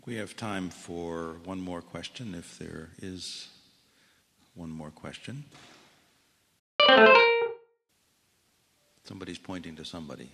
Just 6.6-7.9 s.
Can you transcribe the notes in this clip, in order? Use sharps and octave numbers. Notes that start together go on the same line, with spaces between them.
D5
C4
A3
C5
A#4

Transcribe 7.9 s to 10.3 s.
Somebody's pointing to somebody.